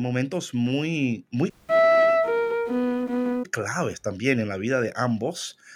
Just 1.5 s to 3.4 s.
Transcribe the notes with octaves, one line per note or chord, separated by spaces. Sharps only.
E5
A#4
B3
B3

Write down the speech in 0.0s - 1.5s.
momentos muy, muy